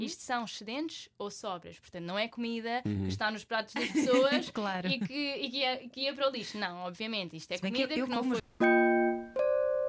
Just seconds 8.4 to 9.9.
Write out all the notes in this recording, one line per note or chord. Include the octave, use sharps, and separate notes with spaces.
A#3 F4 D#5 G5 G6 C#7
C5 D5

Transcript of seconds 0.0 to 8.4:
Isto são excedentes ou sobras. Portanto, não é comida que está nos pratos das pessoas Claro. e, que, e que, ia, que ia para o lixo. Não, obviamente, isto é bem que comida eu, eu que não como foi.